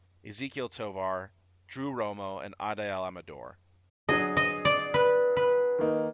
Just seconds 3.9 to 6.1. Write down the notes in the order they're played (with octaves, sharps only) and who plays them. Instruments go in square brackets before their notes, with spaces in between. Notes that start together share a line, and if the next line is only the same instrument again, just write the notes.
[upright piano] F#3 D4 G#4 [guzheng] D#5
[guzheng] D#5
D5
B4
B4
[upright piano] D#3 A#3 D#4